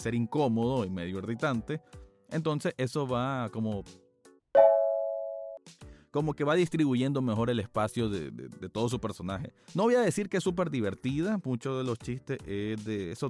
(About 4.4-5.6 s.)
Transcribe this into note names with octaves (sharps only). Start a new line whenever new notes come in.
C#5 E5 G#5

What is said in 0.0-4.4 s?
ser incómodo y medio irritante. Entonces eso va como